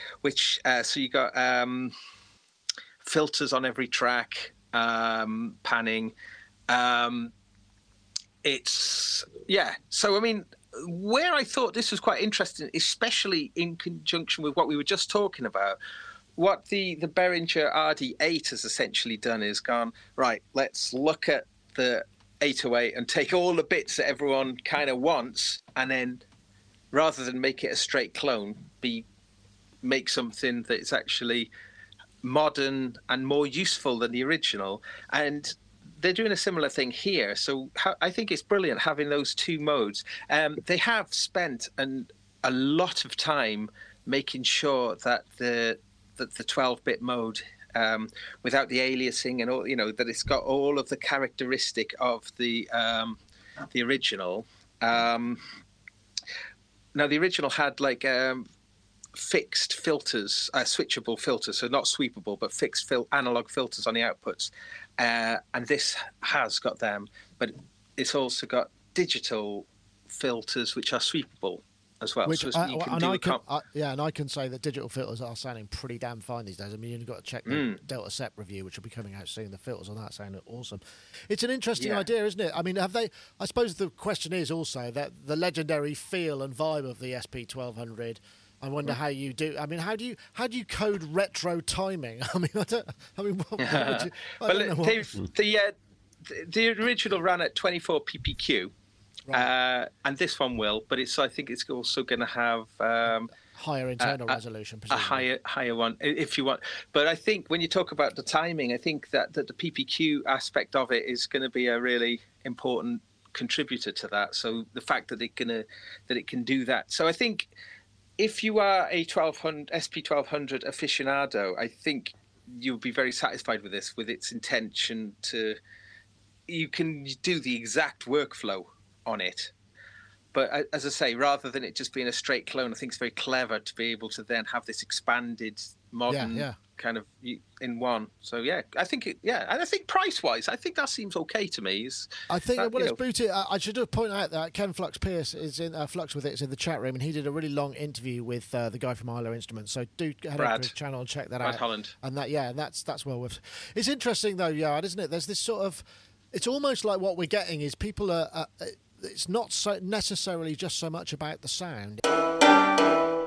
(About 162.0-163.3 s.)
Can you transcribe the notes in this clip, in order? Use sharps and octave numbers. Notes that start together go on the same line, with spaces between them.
E3
G3 D4 G4
E3